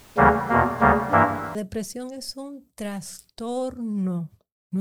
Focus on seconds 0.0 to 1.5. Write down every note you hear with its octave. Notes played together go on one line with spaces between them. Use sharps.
D2 C#3 E3 G3 A#3
E2 B2 A#3
D2 C#3 G3 A#3
G2 E3 A#3 E4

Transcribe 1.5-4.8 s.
depresión es un trastorno, no